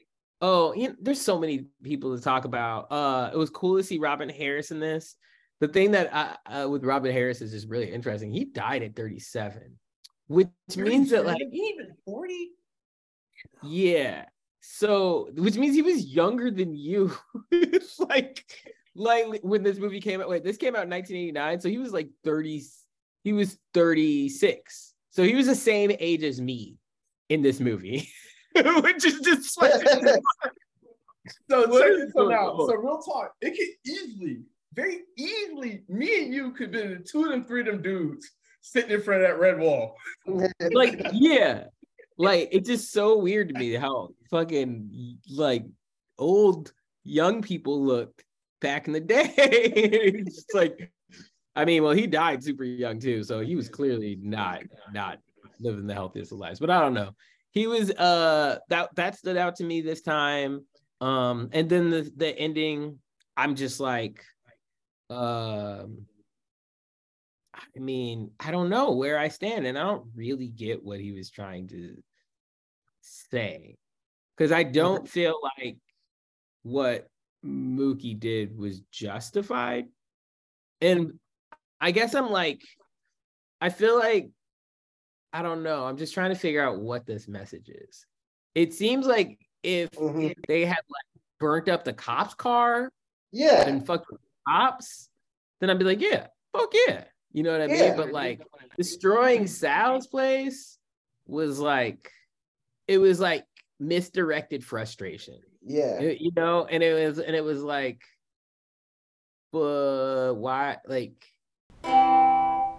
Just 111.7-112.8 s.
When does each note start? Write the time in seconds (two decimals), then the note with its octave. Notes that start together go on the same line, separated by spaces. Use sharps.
111.84 E3 C4 E4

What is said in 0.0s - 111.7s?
oh, you know, there's so many people to talk about. Uh, it was cool to see Robin Harris in this. The thing that I, uh, with Robin Harris is just really interesting. He died at 37, which means that like even 40. yeah. So, which means he was younger than you. it's like, like when this movie came out. Wait, this came out in 1989. So he was like 30. He was 36. So he was the same age as me in this movie, which is just So What check this one out. So real talk, it could easily, very easily, me and you could be the two of them, three of them dudes sitting in front of that red wall. like, yeah. Like, it's just so weird to me how fucking like old young people looked back in the day. it's just like, I mean, well, he died super young too, so he was clearly not not living the healthiest of lives. But I don't know. He was uh that that stood out to me this time. Um, and then the the ending, I'm just like, um, I mean, I don't know where I stand, and I don't really get what he was trying to say because I don't feel like what Mookie did was justified. And I guess I'm like, I feel like, I don't know. I'm just trying to figure out what this message is. It seems like if, Mhm. if they had like burnt up the cops' car Yeah. and fucked with the cops, then I'd be like, yeah, fuck yeah. You know what I mean? But like destroying Sal's place was like, it was like misdirected frustration. Yeah. It- you know, and it was and it was like, but why? Like,